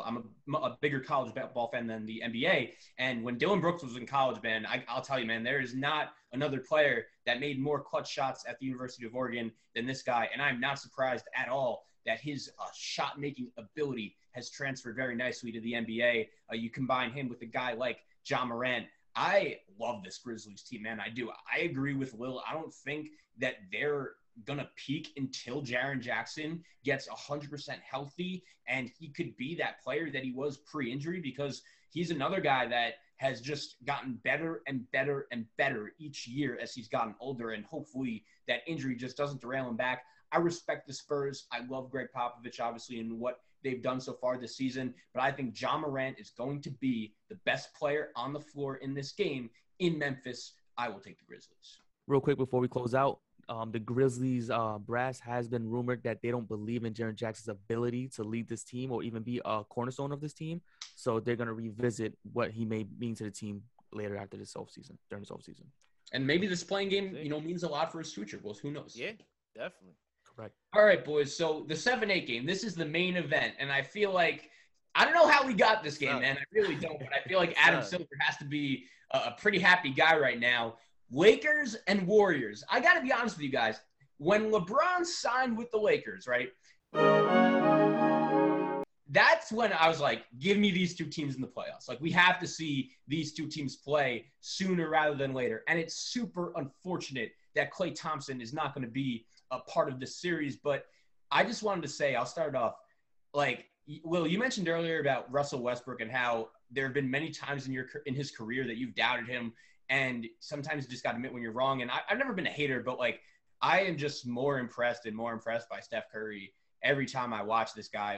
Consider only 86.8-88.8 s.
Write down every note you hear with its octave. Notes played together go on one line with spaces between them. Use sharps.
D#3 G#3 C#4 A#4 D#5
F#3 A#3 C#4 C#5 F#5
D#3 G#3 C#4 D#5 G#5
D#3 F#3 A#3 C#4 D#5 G#5
F#3 C#4 D#4 G#4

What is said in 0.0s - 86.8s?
I'm a, a bigger college basketball fan than the NBA. And when Dillon Brooks was in college, man, I, I'll tell you, man, there is not another player that made more clutch shots at the University of Oregon than this guy. And I'm not surprised at all that his uh, shot making ability has transferred very nicely to the NBA. Uh, you combine him with a guy like Ja Morant. I love this Grizzlies team, man. I do. I agree with Lil. I don't think that they're gonna peak until Jaren Jackson gets 100% healthy and he could be that player that he was pre-injury because he's another guy that has just gotten better and better and better each year as he's gotten older and hopefully that injury just doesn't derail him back. I respect the Spurs. I love Greg Popovich obviously and what they've done so far this season, but I think Ja Morant is going to be the best player on the floor in this game in Memphis. I will take the Grizzlies. Real quick before we close out, um, the Grizzlies uh, brass has been rumored that they don't believe in Jaren Jackson's ability to lead this team or even be a cornerstone of this team. So they're going to revisit what he may mean to the team later after this offseason, during this offseason. And maybe this play-in game, you know, means a lot for his future. Well, who knows? Yeah, definitely. Correct. All right, boys. So the seven eight game. This is the main event, and I feel like I don't know how we got this game, man. I really don't. But I feel like Adam Silver has to be a, a pretty happy guy right now. Lakers and Warriors. I got to be honest with you guys. When LeBron signed with the Lakers, right?